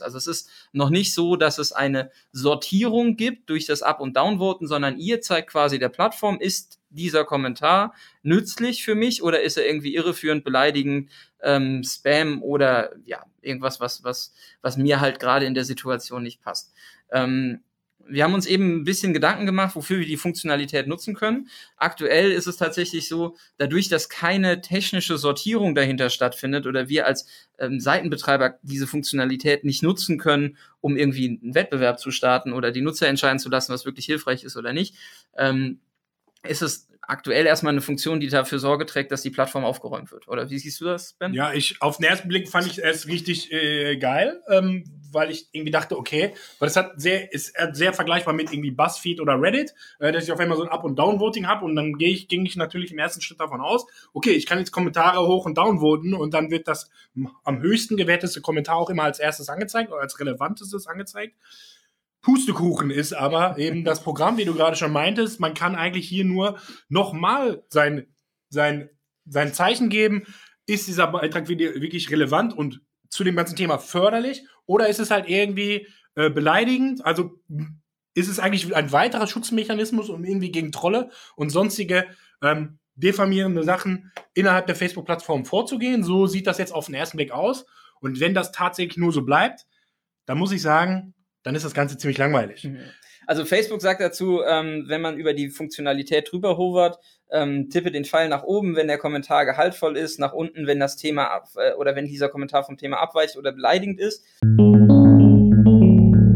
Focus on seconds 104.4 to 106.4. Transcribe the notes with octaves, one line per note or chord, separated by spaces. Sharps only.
A2
G#3
A2
C#4
A2
G#3
A1
A2
A3
F#3
A1
A2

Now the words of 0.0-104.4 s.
Also es ist noch nicht so, dass es eine Sortierung gibt durch das Up- und Downvoten, sondern ihr zeigt quasi der Plattform, ist dieser Kommentar nützlich für mich oder ist er irgendwie irreführend, beleidigend, ähm, Spam oder ja, irgendwas, was, was, was mir halt gerade in der Situation nicht passt. Ähm, wir haben uns eben ein bisschen Gedanken gemacht, wofür wir die Funktionalität nutzen können. Aktuell ist es tatsächlich so, dadurch, dass keine technische Sortierung dahinter stattfindet oder wir als ähm, Seitenbetreiber diese Funktionalität nicht nutzen können, um irgendwie einen Wettbewerb zu starten oder die Nutzer entscheiden zu lassen, was wirklich hilfreich ist oder nicht, ähm, ist es aktuell erstmal eine Funktion, die dafür Sorge trägt, dass die Plattform aufgeräumt wird. Oder wie siehst du das, Ben? Ja, ich auf den ersten Blick fand ich es richtig äh, geil, ähm, weil ich irgendwie dachte, okay, weil es hat sehr, ist sehr vergleichbar mit irgendwie BuzzFeed oder Reddit, äh, dass ich auf einmal so ein Up- und Downvoting habe und dann gehe ich, ging ich natürlich im ersten Schritt davon aus, okay, ich kann jetzt Kommentare hoch und downvoten und dann wird das am höchsten gewerteste Kommentar auch immer als erstes angezeigt oder als relevantestes angezeigt. Pustekuchen ist aber eben das Programm, wie du gerade schon meintest. Man kann eigentlich hier nur nochmal sein, sein, sein Zeichen geben. Ist dieser Beitrag wirklich relevant und zu dem ganzen Thema förderlich? Oder ist es halt irgendwie äh, beleidigend? Also ist es eigentlich ein weiterer Schutzmechanismus, um irgendwie gegen Trolle und sonstige ähm, diffamierende Sachen innerhalb der Facebook-Plattform vorzugehen? So sieht das jetzt auf den ersten Blick aus. Und wenn das tatsächlich nur so bleibt, dann muss ich sagen, dann ist das Ganze ziemlich langweilig. Mhm. Also Facebook sagt dazu, ähm, wenn man über die Funktionalität drüber hovert, ähm, tippe den Pfeil nach oben, wenn der Kommentar gehaltvoll ist, nach unten, wenn das Thema äh, oder wenn dieser Kommentar vom Thema abweicht oder beleidigend ist.